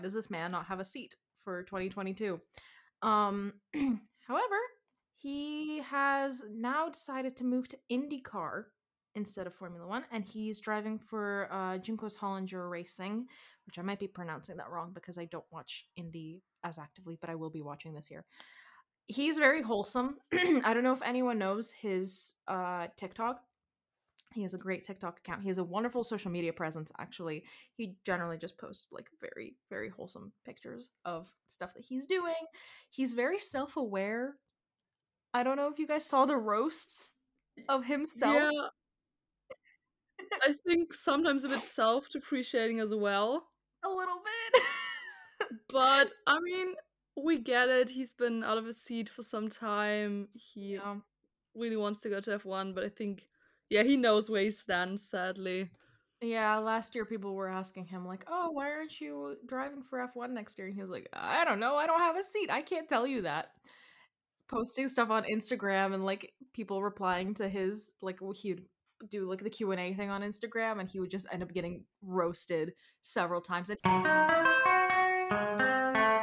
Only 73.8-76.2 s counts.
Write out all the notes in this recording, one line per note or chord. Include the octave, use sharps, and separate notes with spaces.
F#3
D#4
E4
C5
F#4
F#4
G#3
C4
A3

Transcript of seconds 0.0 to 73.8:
does this man not have a seat for 2022? Um however, he has now decided to move to IndyCar instead of Formula One, and he's driving for uh, Juncos Hollinger Racing, which I might be pronouncing that wrong because I don't watch indie as actively, but I will be watching this year. He's very wholesome. I don't know if anyone knows his uh, TikTok. He has a great TikTok account. He has a wonderful social media presence, actually. He generally just posts like very, very wholesome pictures of stuff that he's doing. He's very self aware. I don't know if you guys saw the roasts of himself. Yeah. I think sometimes a bit self depreciating as well. A little bit. But I mean, we get it. He's been out of his seat for some time. He yeah. really wants to go to F1, but I think, yeah, he knows where he stands, sadly. Yeah, last year people were asking him, like, oh, why aren't you driving for F1 next year? And he was like, I don't know. I don't have a seat. I can't tell you that. Posting stuff on Instagram and like people replying to his, like, he'd do like the q&a thing on instagram and he would just end up getting roasted several times and